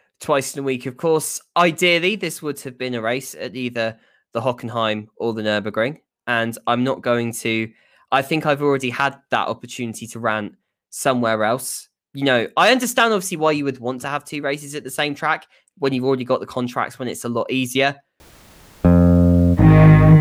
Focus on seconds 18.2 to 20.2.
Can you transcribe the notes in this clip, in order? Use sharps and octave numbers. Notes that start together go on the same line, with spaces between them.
F2
G#1 D#3